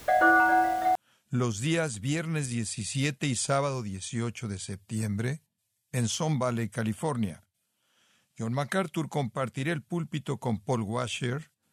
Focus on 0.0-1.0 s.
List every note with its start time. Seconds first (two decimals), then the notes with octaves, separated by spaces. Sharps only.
0.08 D5 D#5 F5 F#5
0.21 E4 C5 F#5 D6
0.36 F#5 A#5
0.49 D5 F#5
0.64 F5
0.82 E5 F#5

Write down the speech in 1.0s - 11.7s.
los días viernes 17 y sábado 18 de septiembre, en Son Valley, California. John MacArthur compartirá el púlpito con Paul Washer,